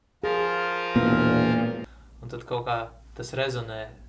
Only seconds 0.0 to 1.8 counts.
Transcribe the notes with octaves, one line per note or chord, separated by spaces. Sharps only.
F3 F4 G#4 A#4
E1 A#2 B3